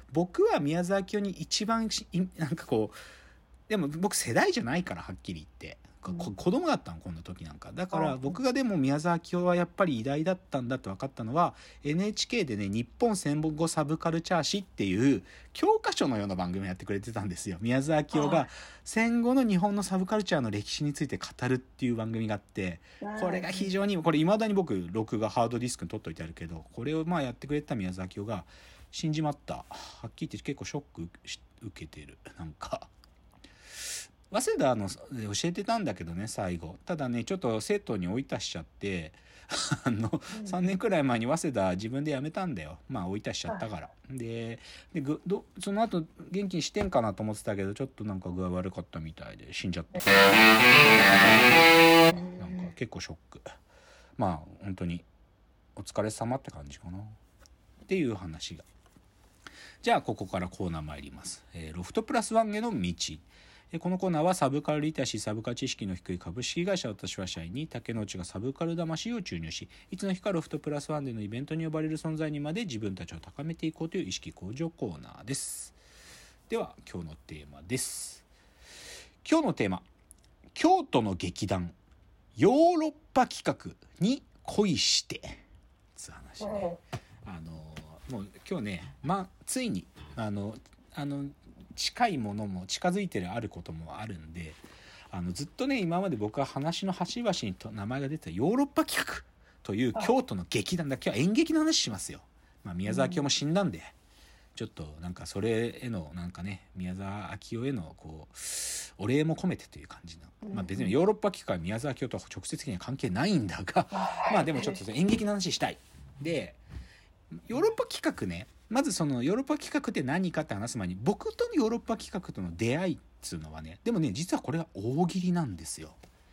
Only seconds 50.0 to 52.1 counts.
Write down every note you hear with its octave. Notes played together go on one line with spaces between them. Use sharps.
G2
A2
B2
D3
A2
G2
G2
A2
B2
E3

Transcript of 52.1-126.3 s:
うんなんか結構ショック。まあ本当にお疲れ様って感じかな。っていう話が。じゃあ、ここからコーナー参ります。えーロフトプラスワンへの道。えーこのコーナーはサブカルリテラシー、サブカル知識の低い株式会社私は社員に竹之内がサブカル魂を注入し、いつの日かロフトプラスワンでのイベントに呼ばれる存在にまで自分たちを高めていこうという意識向上コーナーです。では、今日のテーマです。今日のテーマ、京都の劇団、ヨーロッパ企画に恋して、つう話ね。あのもう今日ね、まあ、ついにあのあの近いものも近づいてるあることもあるんであのずっとね今まで僕は話の端々にと名前が出てたヨーロッパ企画という京都の劇団だ今日は演劇の話しますよ、まあ、宮沢清も死んだんで、ちょっとなんかそれへのなんかね宮沢明夫へのこうお礼も込めてという感じの、まあ、別にヨーロッパ企画は宮沢清とは直接的には関係ないんだがまあでもちょっと演劇の話したい。でヨーロッパ企画ね、まずそのヨーロッパ企画って何かって話す前に、僕とのヨーロッパ企画との出会いっつうのはね、でもね、実はこれが大喜利なんですよ。